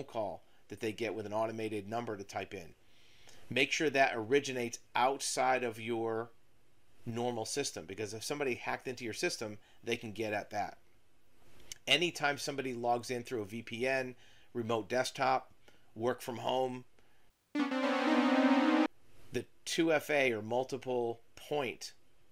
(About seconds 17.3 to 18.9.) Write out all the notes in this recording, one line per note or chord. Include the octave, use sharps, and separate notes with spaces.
D4
B3 C#4
C4 D4
B3 C#4
C4 D4
C#4 D#4